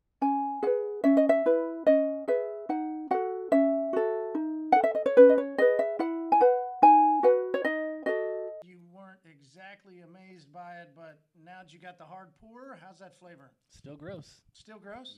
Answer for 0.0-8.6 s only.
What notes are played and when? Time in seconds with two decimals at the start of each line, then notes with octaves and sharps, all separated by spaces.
0.21 C#4 G#5
0.63 G#4 B4 F#5
1.04 C#4 E5
1.17 D#5
1.29 E5
1.46 E4 B4
1.87 C#4 D#5
2.28 G#4 B4 E5
2.69 D#4 F#5
3.11 F#4 A4 F#5
3.52 C#4 E5
3.93 F#4 A4
4.35 D#4
4.72 A4 F#5
4.84 E5
4.95 D#5
5.06 C#5
5.17 C#4 B4
5.29 D#5
5.38 C#5
5.58 G#4 B4 D#5
5.79 E5
5.99 E4 F#5
6.32 G#5
6.41 B4 F#5
6.82 D#4 G#5
7.23 F#4 B4 F#5
7.54 C#5
7.65 D#4 D#5
8.06 F#4 A4 D#5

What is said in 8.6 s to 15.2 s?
you weren't exactly amazed by it, but now that you got the hard pour, how's that flavor? Still gross. Still gross?